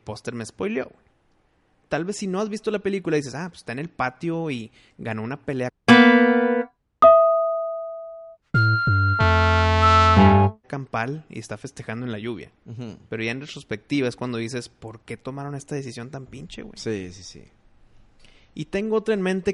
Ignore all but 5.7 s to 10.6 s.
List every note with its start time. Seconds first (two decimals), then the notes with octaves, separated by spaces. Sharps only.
5.88 A#3 B3
7.02 E5 D#6
8.54 A2 F6
8.87 G2
9.21 F2 A3
9.82 E6
10.17 G2 G3 G#5